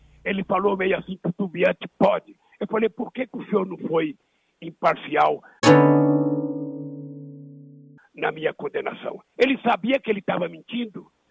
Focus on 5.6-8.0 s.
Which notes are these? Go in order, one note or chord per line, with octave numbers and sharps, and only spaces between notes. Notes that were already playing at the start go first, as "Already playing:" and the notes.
D3 B3 C#4 D#4 A4 C#5